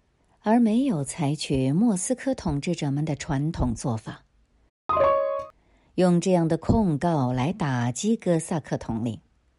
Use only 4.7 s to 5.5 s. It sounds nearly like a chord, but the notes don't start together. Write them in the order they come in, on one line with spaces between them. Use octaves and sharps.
D#6 C6 D#5 C#5 C#6